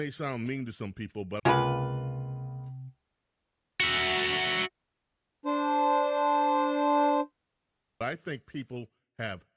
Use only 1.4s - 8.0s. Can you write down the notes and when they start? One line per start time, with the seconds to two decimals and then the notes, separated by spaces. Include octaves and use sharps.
1.45 C#2 C3 G#3 A#3 F4 B4
3.80 F#4 E5
5.46 D4 C5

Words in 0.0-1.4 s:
may sound mean to some people, but